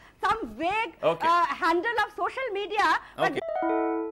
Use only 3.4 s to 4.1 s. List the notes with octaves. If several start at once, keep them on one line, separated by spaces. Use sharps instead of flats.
E5
D#5
F#5
E4
A4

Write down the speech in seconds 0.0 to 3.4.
some vague Okay. uh, handle of social media. But Okay.